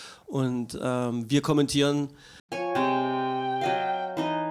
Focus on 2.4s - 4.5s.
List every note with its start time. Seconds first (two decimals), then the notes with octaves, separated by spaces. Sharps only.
2.52 F3 C#5 G#5
2.75 C3 G#3 G5
3.61 F#3 D#5 F5
4.17 E3 D#4 D#5